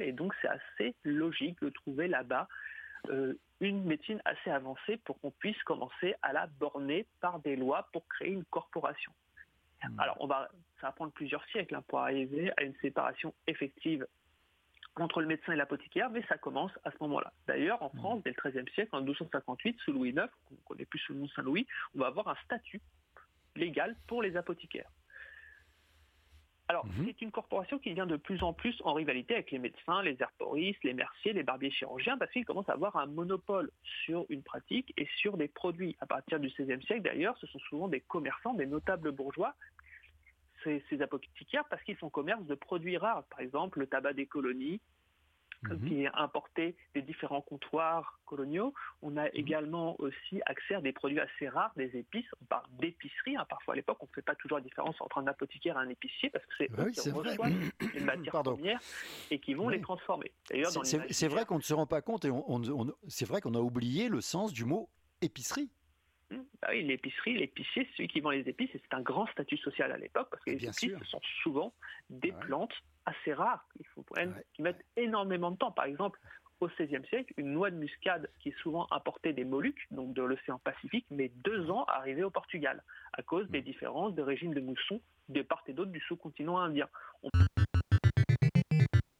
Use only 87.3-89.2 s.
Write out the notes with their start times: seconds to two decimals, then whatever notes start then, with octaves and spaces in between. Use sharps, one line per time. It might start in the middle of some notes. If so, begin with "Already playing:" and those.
87.34 F2
87.40 F#2
87.57 F2 G#2
87.74 F2
87.92 F2 G#2
88.04 F#2 A#2
88.17 G#2 C3
88.29 A#2 C#3
88.42 C3 D#3
88.55 C#3 F3
88.71 D#3
88.80 A#2 C#3
88.93 F#2 A#2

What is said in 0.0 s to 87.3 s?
et donc c'est assez logique de trouver là-bas euh, une médecine assez avancée pour qu'on puisse commencer à la borner par des lois pour créer une corporation. Hmm. Alors, on va, ça va prendre plusieurs siècles hein, pour arriver à une séparation effective entre le médecin et l'apothicaire, mais ça commence à ce moment-là. D'ailleurs, en hmm. France, dès le XIIIe siècle, en 1258, sous Louis IX, qu'on ne connaît plus sous le nom Saint-Louis, on va avoir un statut légal pour les apothicaires. Alors, mhm. c'est une corporation qui vient de plus en plus en rivalité avec les médecins, les herboristes, les merciers, les barbiers chirurgiens, parce qu'ils commencent à avoir un monopole sur une pratique et sur des produits. À partir du XVIe siècle, d'ailleurs, ce sont souvent des commerçants, des notables bourgeois, ces, ces apothicaires, parce qu'ils font commerce de produits rares. Par exemple, le tabac des colonies, Mhm. qui est importé des différents comptoirs coloniaux. On a mhm. également aussi accès à des produits assez rares, des épices. On parle d'épicerie. Hein. Parfois, à l'époque, on ne fait pas toujours la différence entre un apothicaire et un épicier parce que c'est eux qui reçoivent les matières premières et qui vont les transformer. C'est vrai qu'on ne se rend pas compte et on, c'est vrai qu'on a oublié le sens du mot épicerie. Hmm. Bah oui, l'épicerie, l'épicier, c'est celui qui vend les épices, et c'est un grand statut social à l'époque, parce que les épices, ce sont souvent des plantes assez rares, il faut, qui mettent énormément de temps. Par exemple, au XVIe siècle, une noix de muscade qui est souvent importée des Moluques, donc de l'océan Pacifique, met deux ans à arriver au Portugal, à cause des mmh. différences de régime de mousson de part et d'autre du sous-continent indien. On